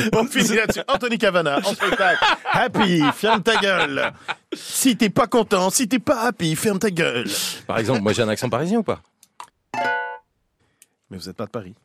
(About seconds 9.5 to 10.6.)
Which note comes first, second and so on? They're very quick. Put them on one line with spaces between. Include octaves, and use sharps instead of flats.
A5 F5 C#5 B4